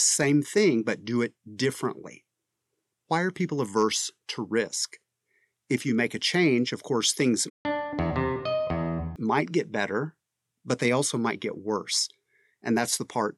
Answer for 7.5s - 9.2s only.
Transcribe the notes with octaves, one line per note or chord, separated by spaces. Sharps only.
D4
E2
C3
D#5
E2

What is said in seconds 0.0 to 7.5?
same thing, but do it differently. Why are people averse to risk? If you make a change, of course, things